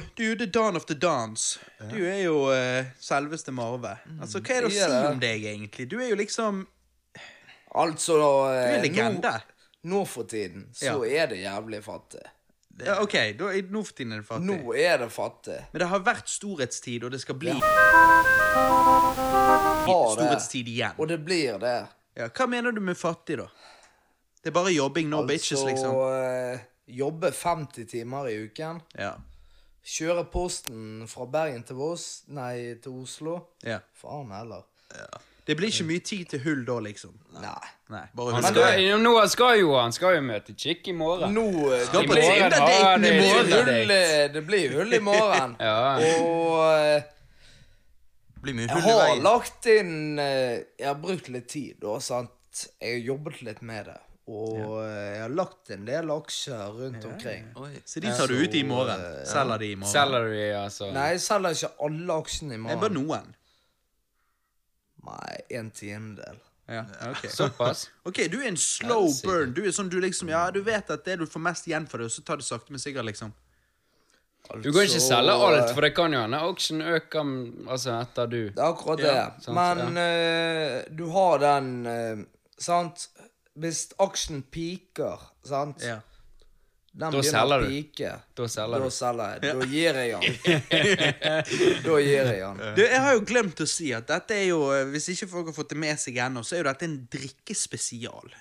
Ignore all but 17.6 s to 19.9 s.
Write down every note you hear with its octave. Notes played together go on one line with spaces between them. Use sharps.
D#5
C5
E4
C5
C5
D#5
C4
E4
C4
C4
C4
G4
D#4
D#4